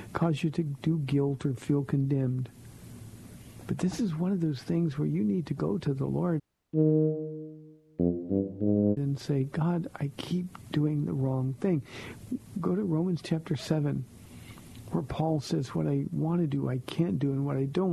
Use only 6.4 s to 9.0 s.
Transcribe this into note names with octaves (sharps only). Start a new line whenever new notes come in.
D#3
F2
G2
G#2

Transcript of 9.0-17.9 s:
and say, God, I keep doing the wrong thing. Go to Romans chapter 7, where Paul says, what I want to do, I can't do, and what I don't